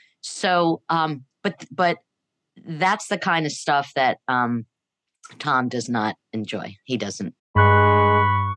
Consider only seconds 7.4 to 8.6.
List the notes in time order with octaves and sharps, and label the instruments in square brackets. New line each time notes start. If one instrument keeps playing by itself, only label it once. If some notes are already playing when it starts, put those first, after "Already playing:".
[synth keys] G2 F#6 [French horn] G#3 [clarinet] B5 [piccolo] C#6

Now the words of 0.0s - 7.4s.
So, um, but but that's the kind of stuff that um, Tom does not enjoy. He doesn't.